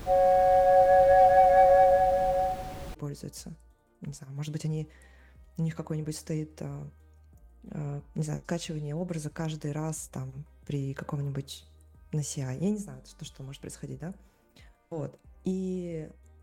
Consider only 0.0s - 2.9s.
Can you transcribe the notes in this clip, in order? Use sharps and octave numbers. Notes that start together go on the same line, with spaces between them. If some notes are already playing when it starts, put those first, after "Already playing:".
C#5 F#5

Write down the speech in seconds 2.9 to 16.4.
пользуются? Не знаю, может быть, они, у них какой-нибудь стоит, а, а, не знаю, скачивание образа каждый раз там при каком-нибудь на CI. Я не знаю, что, что может происходить, да? Вот. И